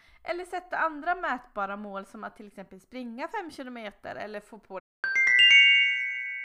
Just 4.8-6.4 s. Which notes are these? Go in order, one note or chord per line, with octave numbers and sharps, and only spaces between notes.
G6
C7
B6
F7
C#7